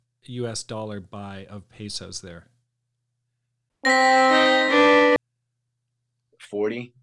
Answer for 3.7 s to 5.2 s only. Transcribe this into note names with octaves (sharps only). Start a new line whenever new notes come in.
C4 A#6 B6
D#4
D4 B4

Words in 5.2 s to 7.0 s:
40.